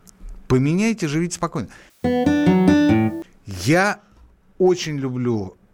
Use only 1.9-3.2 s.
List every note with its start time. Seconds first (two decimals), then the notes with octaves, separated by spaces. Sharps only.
2.04 B3
2.26 D4
2.46 F#3
2.68 D4
2.89 A2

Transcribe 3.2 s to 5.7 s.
Я очень люблю,